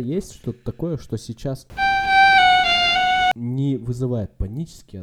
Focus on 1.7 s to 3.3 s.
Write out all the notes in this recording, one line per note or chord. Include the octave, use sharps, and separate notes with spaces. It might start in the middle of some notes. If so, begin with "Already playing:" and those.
G5
G5
F#5
F5
F#5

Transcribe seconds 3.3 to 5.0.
не вызывает панические